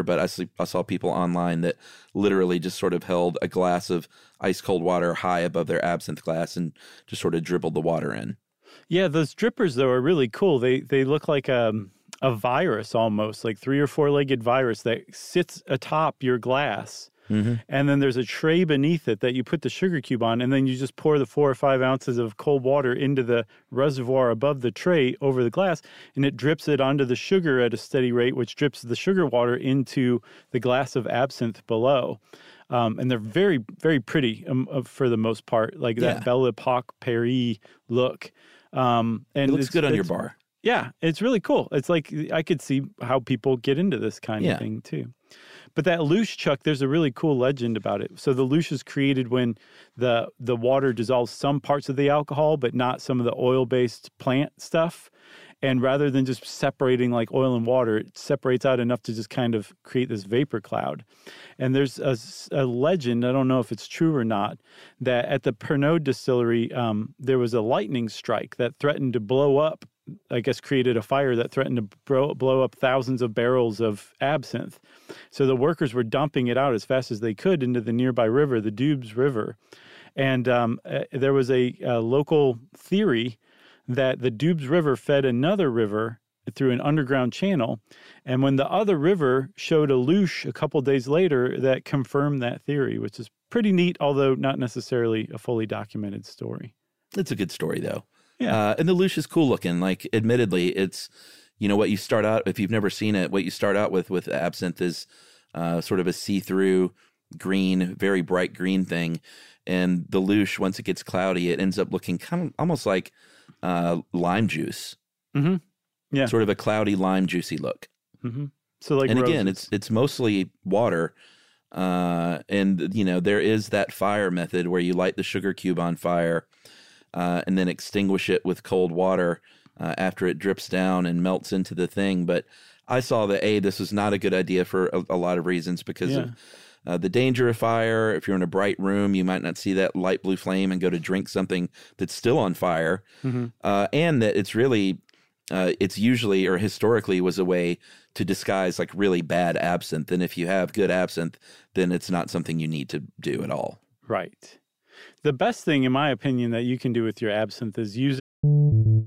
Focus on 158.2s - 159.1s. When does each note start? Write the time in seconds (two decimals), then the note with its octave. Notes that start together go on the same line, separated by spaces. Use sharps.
158.43 D3
158.72 A2
158.85 A2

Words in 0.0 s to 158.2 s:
But I, see, I saw people online that literally just sort of held a glass of ice cold water high above their absinthe glass and just sort of dribbled the water in. Yeah, those drippers though are really cool. They they look like um, a virus almost, like three or four legged virus that sits atop your glass. And then there's a tray beneath it that you put the sugar cube on, and then you just pour the four or five ounces of cold water into the reservoir above the tray over the glass, and it drips it onto the sugar at a steady rate, which drips the sugar water into the glass of absinthe below. Um, and they're very, very pretty um, uh, for the most part, like that Belle Epoque Paris look. Um, and It looks good on your bar. yeah, it's really cool. It's like I could see how people get into this kind Yeah. of thing too. But that louche, Chuck, there's a really cool legend about it. So the louche is created when the the water dissolves some parts of the alcohol, but not some of the oil based plant stuff. And rather than just separating like oil and water, it separates out enough to just kind of create this vapor cloud. And there's a legend, I don't know if it's true or not, that at the Pernod distillery, um, there was a lightning strike that threatened to blow up I guess, created a fire that threatened to blow, blow up thousands of barrels of absinthe. So the workers were dumping it out as fast as they could into the nearby river, the Doubs River. And um, uh, there was a, a local theory that the Doubs River fed another river through an underground channel. And when the other river showed a louche a couple days later, that confirmed that theory, which is pretty neat, although not necessarily a fully documented story. It's a good story though. Yeah. Uh, and the louche is cool looking. Like, admittedly, it's you know what you start out if you've never seen it. What you start out with with absinthe is uh, sort of a see through green, very bright green thing, and the louche once it gets cloudy, it ends up looking kind of almost like uh, lime juice. Mm-hmm. Yeah. sort of a cloudy lime juicy look. So like and again, it's it's mostly water. Uh, and you know there is that fire method where you light the sugar cube on fire, uh, and then extinguish it with cold water uh, after it drips down and melts into the thing. But I saw that a this was not a good idea for a, a lot of reasons because Yeah. of uh, the danger of fire. If you're in a bright room, you might not see that light blue flame and go to drink something that's still on fire, uh, and that it's really uh, it's usually or historically was a way to disguise like really bad absinthe. And if you have good absinthe, then it's not something you need to do at all. Right. The best thing, in my opinion, that you can do with your absinthe is use